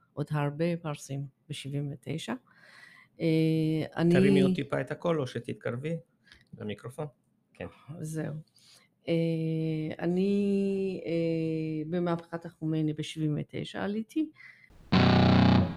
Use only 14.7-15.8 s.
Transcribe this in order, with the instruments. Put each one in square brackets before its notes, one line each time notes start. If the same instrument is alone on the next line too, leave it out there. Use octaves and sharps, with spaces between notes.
[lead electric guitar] F#2 B2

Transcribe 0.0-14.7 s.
עוד הרבה פרסים ב-79. אה, אני... תרימי עוד טיפה את הקול או שתתקרבי למיקרופון. כן. זהו. אני במהפכת החומייני ב-79 עליתי.